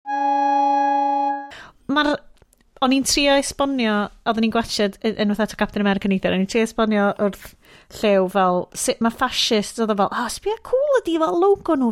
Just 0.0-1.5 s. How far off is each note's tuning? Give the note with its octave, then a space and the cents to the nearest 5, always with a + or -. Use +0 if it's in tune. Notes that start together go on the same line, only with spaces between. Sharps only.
D4 -45 G#5 +0